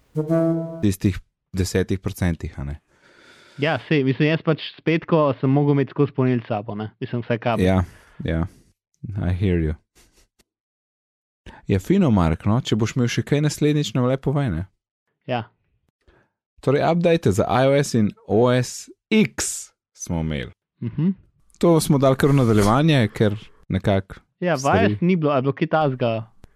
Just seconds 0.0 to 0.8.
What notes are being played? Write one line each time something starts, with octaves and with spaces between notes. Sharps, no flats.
D#3
E3